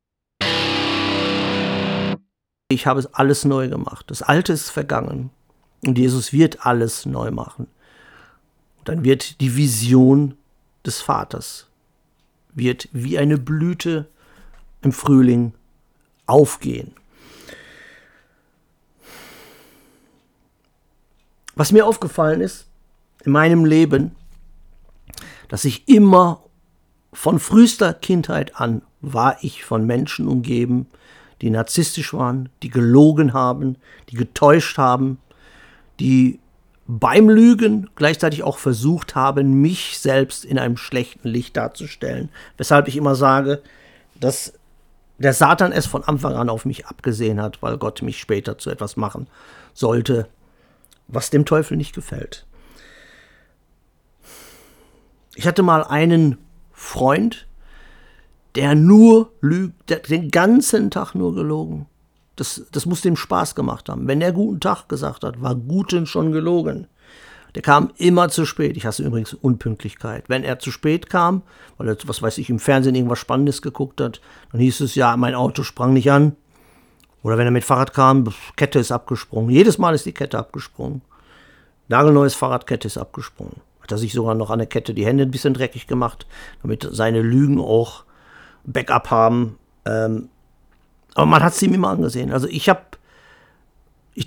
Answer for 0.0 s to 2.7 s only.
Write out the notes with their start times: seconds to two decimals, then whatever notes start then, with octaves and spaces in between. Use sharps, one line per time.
0.41 G2 E3